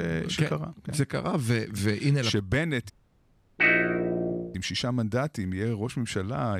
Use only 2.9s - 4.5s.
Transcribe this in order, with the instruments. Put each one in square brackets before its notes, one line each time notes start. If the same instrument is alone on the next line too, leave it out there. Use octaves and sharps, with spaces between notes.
[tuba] A#1 [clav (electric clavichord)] D#4 E4 F#4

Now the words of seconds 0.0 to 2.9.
כן, שקרה. כן. זה קרה, ו... והנה... שבנט